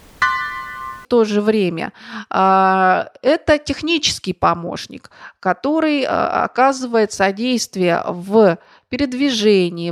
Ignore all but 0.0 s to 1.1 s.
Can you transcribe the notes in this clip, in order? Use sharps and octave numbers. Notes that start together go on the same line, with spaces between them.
C6 D6 F#6 A6 B6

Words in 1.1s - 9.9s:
то же время это технический помощник, который оказывает содействие в передвижении,